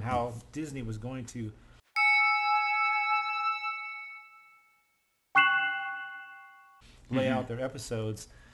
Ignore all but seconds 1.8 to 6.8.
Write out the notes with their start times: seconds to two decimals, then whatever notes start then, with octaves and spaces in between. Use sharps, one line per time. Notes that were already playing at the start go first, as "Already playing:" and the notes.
1.96 G#5 E6 C#7
5.35 G5 C#6 F#6 C7 E7 F#7